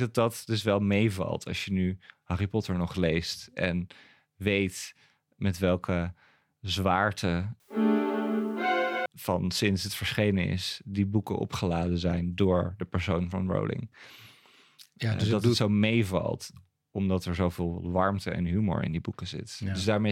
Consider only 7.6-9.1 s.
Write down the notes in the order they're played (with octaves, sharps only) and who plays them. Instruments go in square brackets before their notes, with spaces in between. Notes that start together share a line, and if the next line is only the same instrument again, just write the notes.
[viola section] A3 D4 G4 G#4
F4 C5 F#5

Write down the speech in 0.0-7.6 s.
dat dat dus wel meevalt als je nu Harry Potter nog leest en weet met welke zwaarte